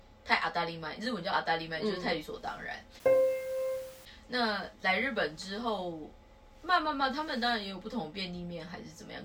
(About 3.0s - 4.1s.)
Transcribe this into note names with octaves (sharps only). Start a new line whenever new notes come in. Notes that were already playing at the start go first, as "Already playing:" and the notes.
C5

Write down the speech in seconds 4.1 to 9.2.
那来日本之后，慢慢慢，他们当然也有不同便利面，还是怎么样。